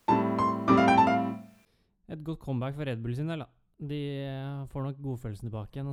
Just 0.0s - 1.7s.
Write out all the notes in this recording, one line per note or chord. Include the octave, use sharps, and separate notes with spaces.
A2 G3 C4 A5
C6
A2 G3 C4 D6
F5
G5
A5
F5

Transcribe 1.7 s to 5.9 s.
et godt comeback for Red Bull sin del. da. De eh, får nok godfølelsen tilbake igjen.